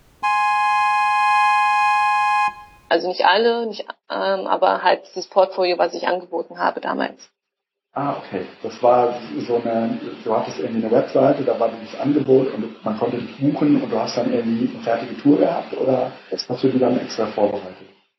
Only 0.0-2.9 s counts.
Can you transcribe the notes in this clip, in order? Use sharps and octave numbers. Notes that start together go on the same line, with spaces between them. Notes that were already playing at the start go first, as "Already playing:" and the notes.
G#5 C6